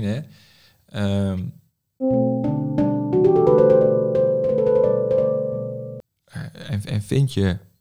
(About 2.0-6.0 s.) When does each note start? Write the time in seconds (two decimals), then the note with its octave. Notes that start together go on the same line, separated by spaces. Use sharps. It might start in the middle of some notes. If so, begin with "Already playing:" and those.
Already playing: C4
2.11 B2 A3
2.44 D3 A3 D4
2.78 B2 G3 D4
3.12 C3 E3 G3 F#4
3.24 G4
3.36 A4
3.47 D3 A3 B4
3.58 C5
3.70 C5
3.81 B2 A3 D5
4.15 D3 G3 C5
4.44 C5
4.49 D3 A3 B4
4.58 A4
4.66 B4
4.75 C5
4.84 B2 G3 D5
5.11 C5
5.18 D3 A3 D5
5.52 B2 G3